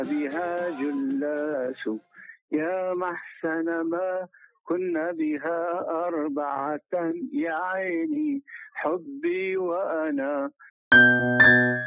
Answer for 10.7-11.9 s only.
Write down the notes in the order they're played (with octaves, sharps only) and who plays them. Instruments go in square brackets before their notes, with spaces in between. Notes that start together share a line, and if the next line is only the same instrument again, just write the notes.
[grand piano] B2 G6
B2
A6
B2 G#6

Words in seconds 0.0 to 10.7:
بها جلاس يا محسن ما كنا بها أربعة يا عيني حبي وأنا